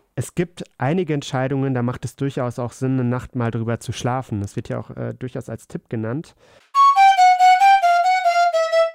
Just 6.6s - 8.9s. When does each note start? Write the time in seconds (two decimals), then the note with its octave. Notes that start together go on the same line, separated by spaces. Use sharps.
6.75 C#6
6.96 G5
7.17 F#5
7.39 F#5
7.60 G5
7.82 F5
8.04 F#5
8.24 F5
8.53 E5
8.71 E5